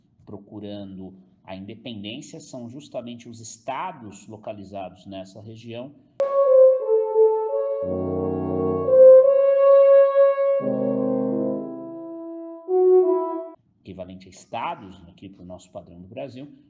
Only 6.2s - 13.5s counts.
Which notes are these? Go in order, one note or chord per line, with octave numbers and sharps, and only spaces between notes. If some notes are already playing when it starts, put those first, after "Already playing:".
Already playing: C#5
C5
A4
A4
C#5
F#2 D#3 A3 C#5
C#5
C#5
C5
C#5
C3 D#3 G#3 C4 C#5
C5
E4
F#4
E4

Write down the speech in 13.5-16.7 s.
equivalente a estados, aqui para o nosso padrão do Brasil,